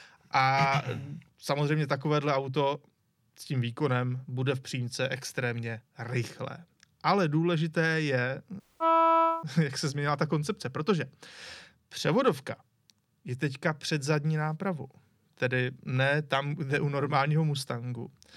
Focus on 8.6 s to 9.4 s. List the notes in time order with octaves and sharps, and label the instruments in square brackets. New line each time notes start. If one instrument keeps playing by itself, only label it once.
[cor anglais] E4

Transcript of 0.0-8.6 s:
A samozřejmě takovéhle auto s tím výkonem bude v přímce extrémně rychlé. Ale důležité je,